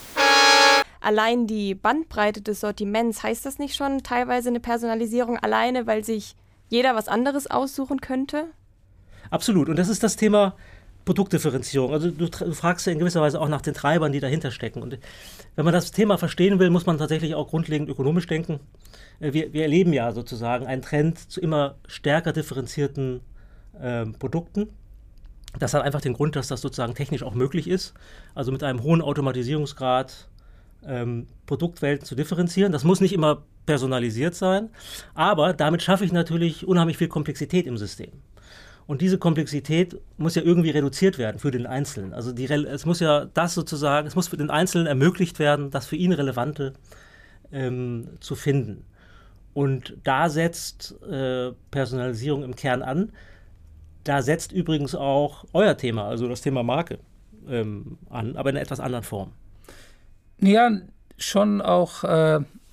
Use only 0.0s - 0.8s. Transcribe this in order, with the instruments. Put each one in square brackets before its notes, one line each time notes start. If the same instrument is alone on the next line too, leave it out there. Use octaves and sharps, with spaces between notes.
[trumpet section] C#4 D4 A4 A#4 C#5 G#5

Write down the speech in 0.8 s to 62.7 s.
allein die Bandbreite des Sortiments, heißt das nicht schon teilweise eine Personalisierung alleine, weil sich jeder was anderes aussuchen könnte? Absolut. Und das ist das Thema Produktdifferenzierung. Also du, du, fragst ja in gewisser Weise auch nach den Treibern, die dahinter stecken. Und wenn man das Thema verstehen will, muss man tatsächlich auch grundlegend ökonomisch denken. Äh, wir, wir erleben ja sozusagen einen Trend zu immer stärker differenzierten äh, Produkten. Das hat einfach den Grund, dass das sozusagen technisch auch möglich ist. Also mit einem hohen Automatisierungsgrad ähm, Produktwelten zu differenzieren. Das muss nicht immer personalisiert sein, aber damit schaffe ich natürlich unheimlich viel Komplexität im System. Und diese Komplexität muss ja irgendwie reduziert werden für den Einzelnen. Also die, es muss ja das sozusagen, es muss für den Einzelnen ermöglicht werden, das für ihn Relevante ähm, zu finden. Und da setzt äh, Personalisierung im Kern an. Da setzt übrigens auch euer Thema, also das Thema Marke, ähm, an, aber in einer etwas anderen Form. Ja, schon auch äh,